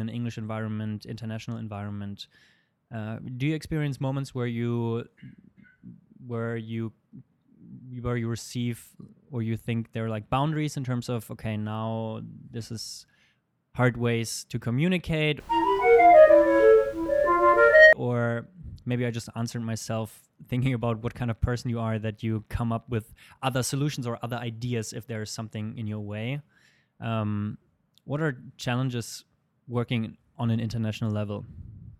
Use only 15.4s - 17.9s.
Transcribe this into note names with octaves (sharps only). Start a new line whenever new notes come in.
E4 A#5
A#5
G4 B5
A#4 F#5
E4 F5
C#5 D#5
E4 D5
E4 C#5
A4
C#5
E4
C#5 D5
F4
F4 D5
A#4 D5
C#5 D#5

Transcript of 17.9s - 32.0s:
Or maybe i just answered myself thinking about what kind of person you are that you come up with other solutions or other ideas if there is something in your way um, what are challenges working on an international level